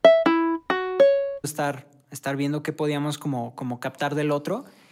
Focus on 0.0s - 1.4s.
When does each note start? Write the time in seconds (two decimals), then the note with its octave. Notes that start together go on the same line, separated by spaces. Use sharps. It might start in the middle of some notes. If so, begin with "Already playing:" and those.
0.04 E5
0.26 E4
0.70 F#4
1.00 C#5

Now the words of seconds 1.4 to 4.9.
estar estar viendo qué podíamos como, como captar del otro.